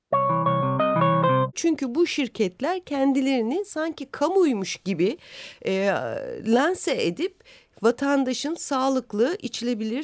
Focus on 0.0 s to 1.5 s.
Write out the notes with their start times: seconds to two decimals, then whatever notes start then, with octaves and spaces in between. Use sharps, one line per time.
0.12 C2 C#5
0.29 E3
0.46 C2 C#5
0.63 C3
0.79 C2 D#5
0.96 E3
1.01 C#5
1.12 C2
1.24 C5
1.29 C3